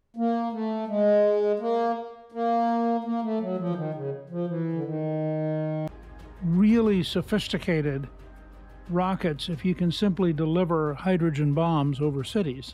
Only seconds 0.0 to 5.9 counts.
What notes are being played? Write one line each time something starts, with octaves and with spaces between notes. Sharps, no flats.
A#3
A3
G#3
A#3
A#3
A#3
A3
F#3
F3
E3
D#3
C#3
F3
E3
D3
D#3